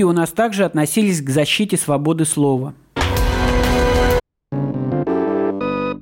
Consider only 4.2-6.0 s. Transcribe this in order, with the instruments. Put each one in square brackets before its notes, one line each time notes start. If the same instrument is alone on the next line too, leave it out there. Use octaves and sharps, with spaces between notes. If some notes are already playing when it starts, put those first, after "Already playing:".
[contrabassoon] G1 [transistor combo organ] C#3
[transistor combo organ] C3
D3 C4 F4
[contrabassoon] F#2 [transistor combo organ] E4 G4 A4
[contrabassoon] G2
[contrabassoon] G1 [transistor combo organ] B4 D#6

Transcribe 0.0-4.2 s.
у нас также относились к защите свободы слова.